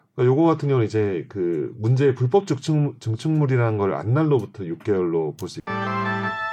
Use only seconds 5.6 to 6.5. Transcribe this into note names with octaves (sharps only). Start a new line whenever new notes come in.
A2 G3 A4 D5
G5
C5 E5
E5 A5
E5 A5